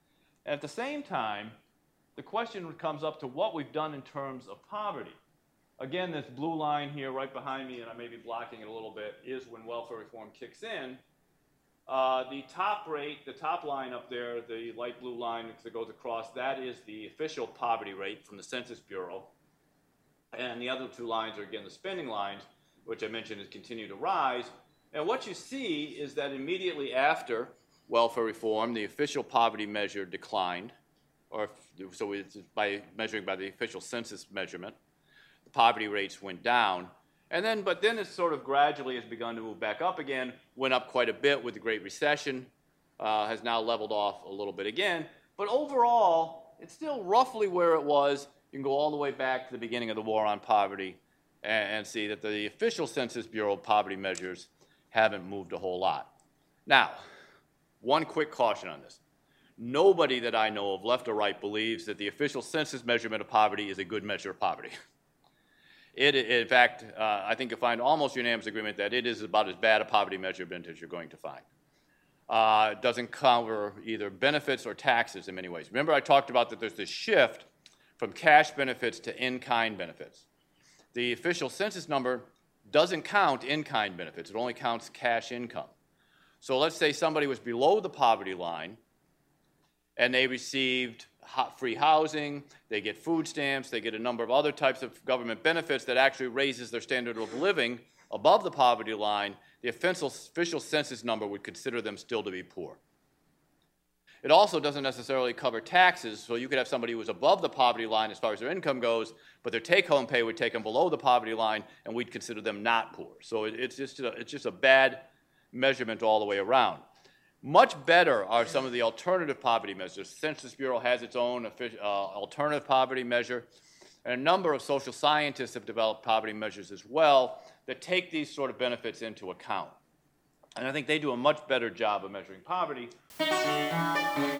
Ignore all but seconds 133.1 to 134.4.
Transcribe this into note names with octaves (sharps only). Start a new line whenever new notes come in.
D#4
F#4
D3
E3
D5
C#3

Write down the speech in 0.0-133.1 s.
And at the same time, the question comes up to what we've done in terms of poverty. Again, this blue line here right behind me, and I may be blocking it a little bit, is when welfare reform kicks in. Uh, the top rate, the top line up there, the light blue line that goes across, that is the official poverty rate from the Census Bureau. And the other two lines are, again, the spending lines, which I mentioned has continued to rise. And what you see is that immediately after welfare reform, the official poverty measure declined or so it's by measuring by the official census measurement, the poverty rates went down. And then, but then it sort of gradually has begun to move back up again, went up quite a bit with the Great Recession, uh, has now leveled off a little bit again. But overall, it's still roughly where it was. You can go all the way back to the beginning of the war on poverty and, and see that the official Census Bureau poverty measures haven't moved a whole lot. Now, one quick caution on this. Nobody that I know of, left or right, believes that the official census measurement of poverty is a good measure of poverty. It, in fact, uh, I think you'll find almost unanimous agreement that it is about as bad a poverty measurement as you're going to find. Uh, it doesn't cover either benefits or taxes in many ways. Remember, I talked about that there's this shift from cash benefits to in kind benefits. The official census number doesn't count in kind benefits, it only counts cash income. So let's say somebody was below the poverty line and they received free housing, they get food stamps, they get a number of other types of government benefits that actually raises their standard of living above the poverty line, the official census number would consider them still to be poor. It also doesn't necessarily cover taxes, so you could have somebody who is above the poverty line as far as their income goes, but their take-home pay would take them below the poverty line, and we'd consider them not poor. So it, it's, just a, it's just a bad measurement all the way around. Much better are some of the alternative poverty measures. The Census Bureau has its own uh, alternative poverty measure, and a number of social scientists have developed poverty measures as well that take these sort of benefits into account. And I think they do a much better job of measuring poverty.